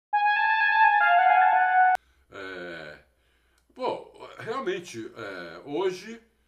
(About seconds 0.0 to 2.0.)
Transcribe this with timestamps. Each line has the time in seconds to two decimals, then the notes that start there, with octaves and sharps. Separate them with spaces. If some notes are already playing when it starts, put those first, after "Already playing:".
0.13 G#5
0.25 G#5
0.36 A5
0.49 A5
0.60 G#5
0.72 A5
0.84 G#5
1.01 F5
1.19 F#5
1.30 G#5
1.41 A5
1.53 F#5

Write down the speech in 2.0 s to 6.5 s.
é... Pô, realmente, é, hoje,